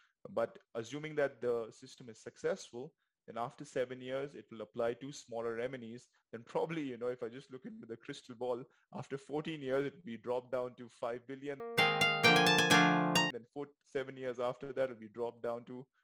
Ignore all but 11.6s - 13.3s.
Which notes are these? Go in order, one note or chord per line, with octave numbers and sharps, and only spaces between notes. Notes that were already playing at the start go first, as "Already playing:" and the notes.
Already playing: A#3
D#3 G#3 C4 D#4 F5
F5
D3 F3 A#3 G5
G#5
A5
G#5
D3 F3 A3 D4 F4 G#5
A#5